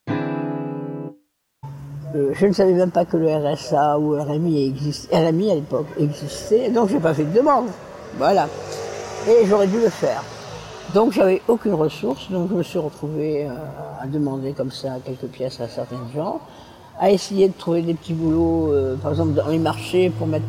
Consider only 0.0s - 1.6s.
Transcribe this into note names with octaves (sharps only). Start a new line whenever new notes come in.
D3 E3 C4 D4 E4 G#4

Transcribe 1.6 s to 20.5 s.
Euh, je ne savais même pas que le RSA ou RMI, existe, RMI à l'époque existait, donc j'ai pas fait de demande. Voilà. Et j'aurais dû le faire. Donc j'avais aucune ressource, donc je me suis retrouvée euh, à demander comme ça quelques pièces à certains gens, à essayer de trouver des petits boulots, euh, par exemple dans les marchés pour mettre